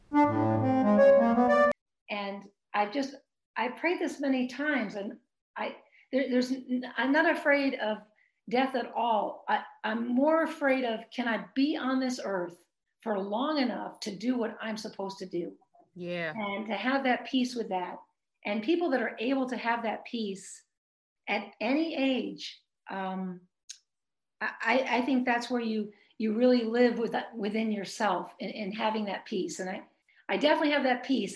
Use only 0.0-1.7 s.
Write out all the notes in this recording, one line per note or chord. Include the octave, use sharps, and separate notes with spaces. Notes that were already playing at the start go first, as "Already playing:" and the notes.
D4
A2
C4
G#3
C#5
A#3
B3
D5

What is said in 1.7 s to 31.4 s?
and I've just I prayed this many times, and I there, there's I'm not afraid of death at all. I, I'm more afraid of can I be on this earth for long enough to do what I'm supposed to do? Yeah. And to have that peace with that. And people that are able to have that peace at any age, um, I, I think that's where you you really live with that within yourself in, in having that peace. And I, I definitely have that peace.